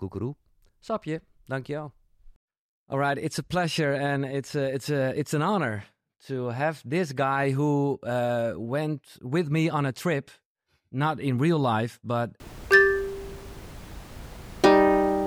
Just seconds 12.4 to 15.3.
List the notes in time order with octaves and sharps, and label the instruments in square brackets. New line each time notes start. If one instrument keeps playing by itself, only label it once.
[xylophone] G4 G6 A6
[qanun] G3 D#4